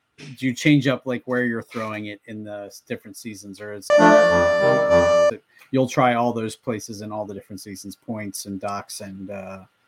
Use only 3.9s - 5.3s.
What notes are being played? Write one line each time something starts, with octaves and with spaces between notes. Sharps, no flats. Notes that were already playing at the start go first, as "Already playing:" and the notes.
Already playing: D5
F3 A3 D4
F2
C3 D#3 G3
F2 D5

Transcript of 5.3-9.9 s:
it you'll try all those places in all the different seasons, points and docks and? Uh,